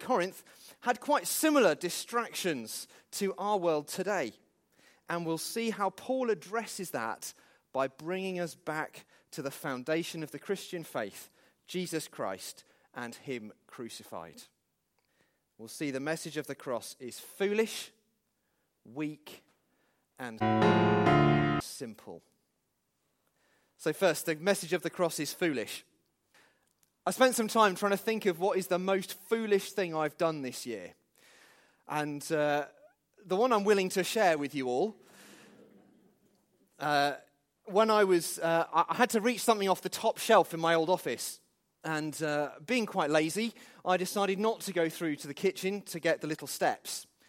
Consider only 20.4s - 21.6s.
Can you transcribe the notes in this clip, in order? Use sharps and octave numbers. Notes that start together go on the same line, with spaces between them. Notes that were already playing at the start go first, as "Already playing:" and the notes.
Already playing: A2 F#4
F3 G#3
D2 F4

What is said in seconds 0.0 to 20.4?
Corinth, had quite similar distractions to our world today. And we'll see how Paul addresses that by bringing us back to the foundation of the Christian faith, Jesus Christ and Him crucified. We'll see the message of the cross is foolish, weak, and